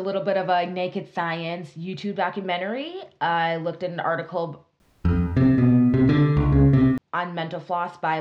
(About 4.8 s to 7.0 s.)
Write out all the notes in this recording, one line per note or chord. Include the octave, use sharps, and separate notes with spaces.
F2
C3
B2
C3
D3
C#2
C#3
C3